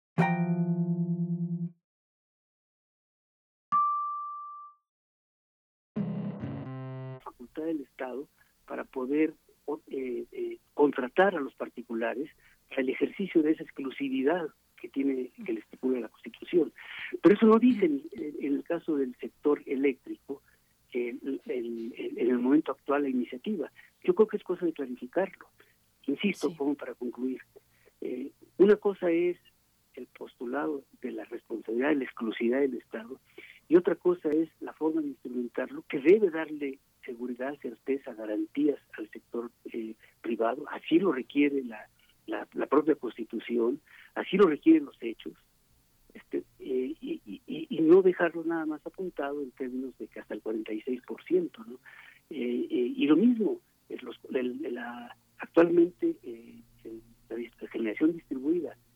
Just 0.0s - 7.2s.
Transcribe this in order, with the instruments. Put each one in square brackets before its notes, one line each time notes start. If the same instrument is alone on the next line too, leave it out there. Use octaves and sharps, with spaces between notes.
[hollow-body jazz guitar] E3 F3 F#4 F5 G5 A#5
[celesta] D6
[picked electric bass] C3 E3 G3 G#3
F#2 A2 C#3
C3